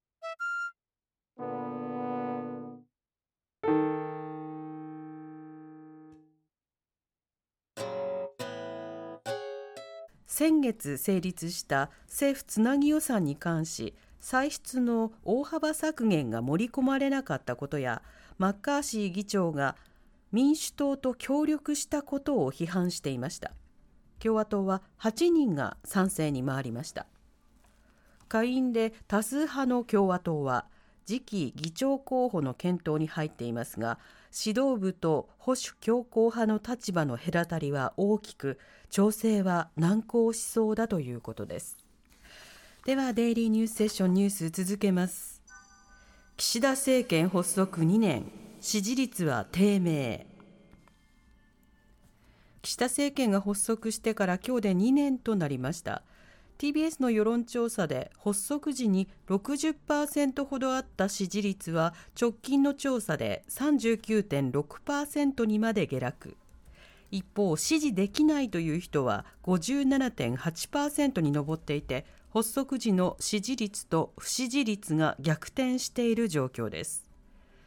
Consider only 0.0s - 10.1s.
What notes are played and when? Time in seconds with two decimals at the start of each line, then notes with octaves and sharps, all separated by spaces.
0.22 E5
0.40 F6
1.39 A#2 D3 B3
3.63 D#3 A4
7.77 F#2 A#2 C#3 F#3 G3
8.39 A2 E3 B3
9.26 G#4 A4 C#5 F#5 G5
9.77 E5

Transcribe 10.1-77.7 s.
先月成立した政府つなぎ予算に関し歳出の大幅削減が盛り込まれなかったことやマッカーシー議長が民主党と協力したことを批判していました。共和党は8人が賛成に回りました。下院で多数派の共和党は次期議長候補の検討に入っていますが指導部と保守強硬派の立場の隔たりは大きく調整は難航しそうだということです。ではデイリーニュースセッションニュース続けます。岸田政権発足2年。支持率は低迷。岸田政権が発足してから今日で2年となりました。TBS の世論調査で発足時に60%ほどあった支持率は直近の調査で39.6%にまで下落。一方、支持できないという人は57.8%に上っていて、発足時の支持率と不支持率が逆転している状況です。